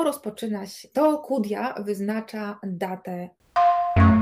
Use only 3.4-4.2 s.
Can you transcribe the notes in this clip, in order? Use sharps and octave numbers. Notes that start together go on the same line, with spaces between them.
F5 C6
F#2 A3 C#6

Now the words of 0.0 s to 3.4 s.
rozpoczyna się, to Kudia wyznacza datę